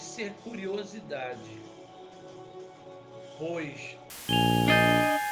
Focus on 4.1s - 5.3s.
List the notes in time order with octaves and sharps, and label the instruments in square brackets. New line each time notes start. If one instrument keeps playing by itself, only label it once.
[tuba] A#1 [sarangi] G#5 [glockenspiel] F7 G7
[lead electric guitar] D4 D#5 [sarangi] G#5 [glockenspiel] G6 A6 C7